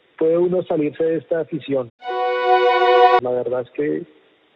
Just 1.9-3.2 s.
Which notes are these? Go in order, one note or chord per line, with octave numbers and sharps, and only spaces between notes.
F#4 B4 F#5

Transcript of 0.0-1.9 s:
puede uno salirse de esta afición.